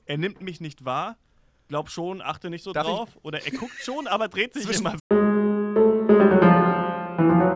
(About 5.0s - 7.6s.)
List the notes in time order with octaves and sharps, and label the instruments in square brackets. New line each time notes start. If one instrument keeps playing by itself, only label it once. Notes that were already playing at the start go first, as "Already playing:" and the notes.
[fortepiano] G#3
A3
G#3
G3
F#3
F3
E3
F3
F#3